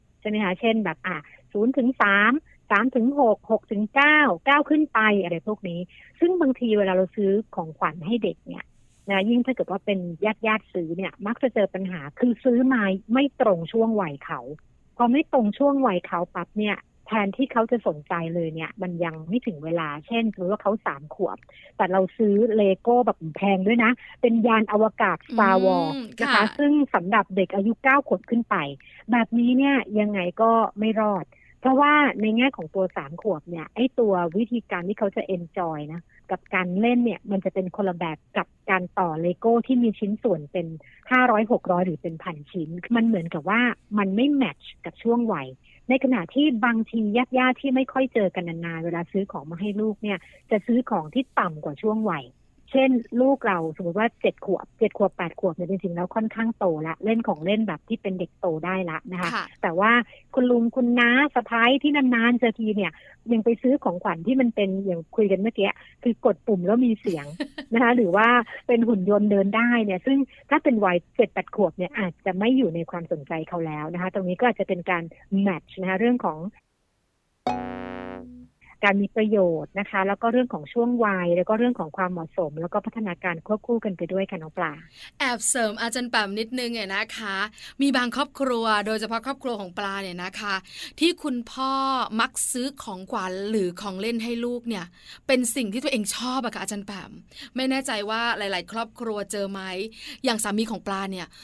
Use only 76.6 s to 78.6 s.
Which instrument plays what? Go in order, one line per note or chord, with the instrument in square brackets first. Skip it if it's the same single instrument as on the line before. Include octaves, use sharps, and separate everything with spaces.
[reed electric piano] C2 B3 [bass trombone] F#2 [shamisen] F#5 G#5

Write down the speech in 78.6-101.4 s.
การมีประโยชน์นะคะ แล้วก็เรื่องของช่วงวัย แล้วก็เรื่องของความเหมาะสม แล้วก็พัฒนาการควบคู่กันไปด้วยค่ะน้องปลาแอบเสริมอาจารย์แปมนิดนึงเนี่ยนะคะมีบางครอบครัว โดยเฉพาะครอบครัวของปลาเนี่ยนะคะที่คุณพ่อมักซื้อของขวัญหรือของเล่นให้ลูกเนี่ยเป็นสิ่งที่ตัวเองชอบอะค่ะอาจารย์แปมไม่แน่ใจว่าหลาย ๆ ครอบครัวเจอไหมอย่างสามีของปลาเนี่ย